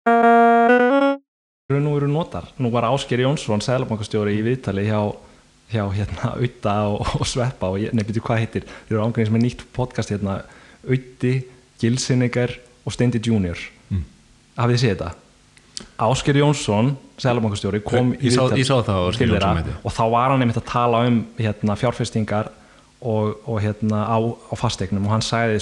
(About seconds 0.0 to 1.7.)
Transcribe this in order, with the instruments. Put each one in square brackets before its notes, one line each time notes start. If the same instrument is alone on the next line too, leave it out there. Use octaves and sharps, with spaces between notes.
[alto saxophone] A#3
A#3
B3
B3
C#4
C#4